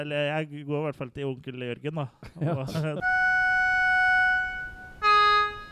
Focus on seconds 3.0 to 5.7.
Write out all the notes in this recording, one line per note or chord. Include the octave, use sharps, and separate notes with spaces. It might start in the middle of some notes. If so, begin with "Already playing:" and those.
F#5
G#4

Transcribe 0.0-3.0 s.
Jeg- jeg går i hvert fall til onkel Jørgen, da. Ja.